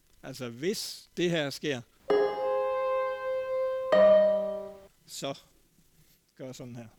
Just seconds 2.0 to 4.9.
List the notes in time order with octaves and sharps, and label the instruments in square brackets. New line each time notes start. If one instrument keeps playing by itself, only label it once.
[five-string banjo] G#4 [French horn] C5
[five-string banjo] G3 D#5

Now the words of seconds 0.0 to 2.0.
altså hvis det her sker,